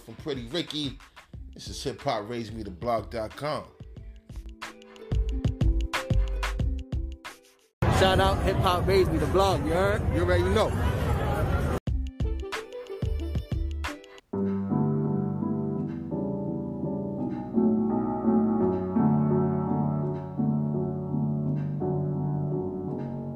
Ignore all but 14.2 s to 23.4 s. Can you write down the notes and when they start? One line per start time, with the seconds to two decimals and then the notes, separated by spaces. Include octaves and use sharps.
14.33 G2
14.70 D3 A3 E4
15.05 G2
15.40 D3 A3 E4
15.76 E2
16.11 C#3 E3 G3 D4
16.47 E2
16.83 C#3 E3 G3 D4
17.18 B1
17.54 A2 F#3 A3
17.90 B1
18.24 A2 F#3 A3
18.60 F#2
18.96 D3 A3
19.31 F#2
19.67 D3 A3
20.03 F#2
20.37 D3 A3
20.74 F#2
21.09 D3 A3
21.45 G1
21.80 F#2 D3
22.15 G1
22.52 F#2 D3
22.87 F#1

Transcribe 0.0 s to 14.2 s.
from Pretty Ricky. This is hip hop me to blog.com. Shout out Hip Hop Raised Me, the blog, you heard? You already know.